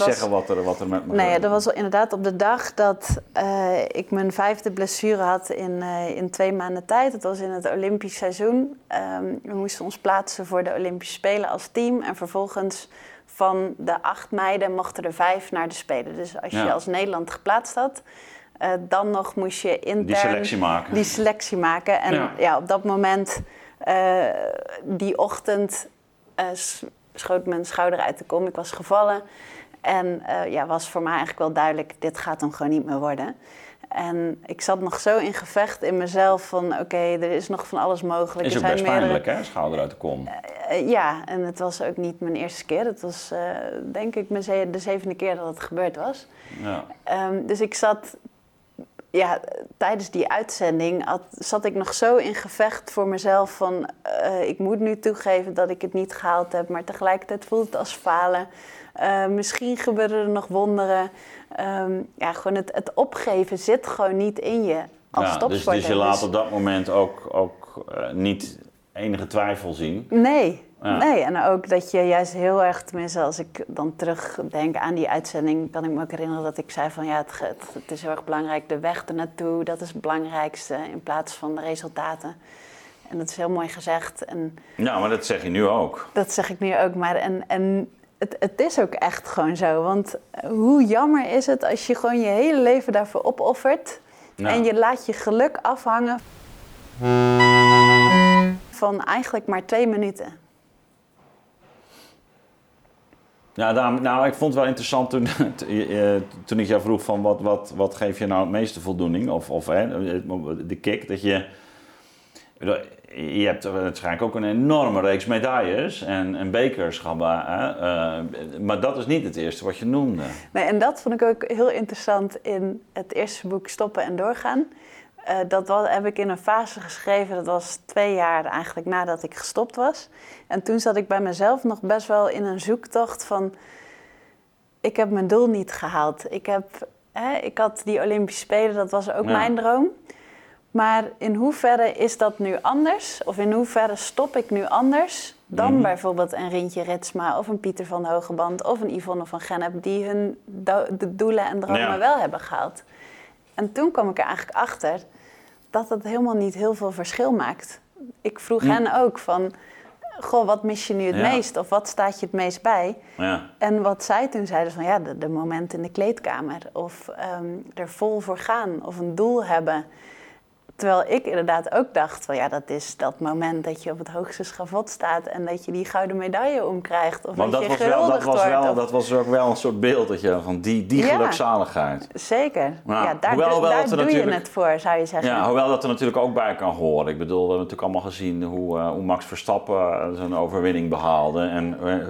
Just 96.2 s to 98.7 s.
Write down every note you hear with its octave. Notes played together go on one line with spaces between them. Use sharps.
B2
B5
F#3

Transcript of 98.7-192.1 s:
van eigenlijk maar twee minuten. Ja, nou, ik vond het wel interessant toen, eh, toen ik jou vroeg van wat, wat, wat geef je nou het meeste voldoening? Of, of hè, de kick, dat je... Je hebt waarschijnlijk ook een enorme reeks medailles en, en bekers gehad. Hè? eh, maar dat is niet het eerste wat je noemde. Nee, en dat vond ik ook heel interessant in het eerste boek Stoppen en Doorgaan. Uh, dat was, heb ik in een fase geschreven, dat was twee jaar eigenlijk nadat ik gestopt was. En toen zat ik bij mezelf nog best wel in een zoektocht van... Ik heb mijn doel niet gehaald. Ik, heb, hè, ik had die Olympische Spelen, dat was ook mijn droom. Maar in hoeverre is dat nu anders? Of in hoeverre stop ik nu anders dan mhm. bijvoorbeeld een Rintje Ritsma of een Pieter van Hogeband of een Yvonne van Gennep die hun de doelen en dromen wel hebben gehaald? En toen kwam ik er eigenlijk achter dat het helemaal niet heel veel verschil maakt. Ik vroeg hm. hen ook van, goh, wat mis je nu het meest? Of wat staat je het meest bij? Ja. En wat zij toen zeiden van, ja, de, de moment in de kleedkamer. Of um, er vol voor gaan. Of een doel hebben. Terwijl ik inderdaad ook dacht van ja, dat is dat moment dat je op het hoogste schavot staat en dat je die gouden medaille omkrijgt. Of Want dat, je was wel, dat, was wel, dat was ook wel een soort beeld dat je, van die, die gelukzaligheid. Zeker. ja, daar, hoewel, daar doe je het voor, zou je zeggen. Ja, hoewel dat er natuurlijk ook bij kan horen. Ik bedoel, we hebben natuurlijk allemaal gezien hoe, uh, hoe Max Verstappen zijn overwinning behaalde. En uh,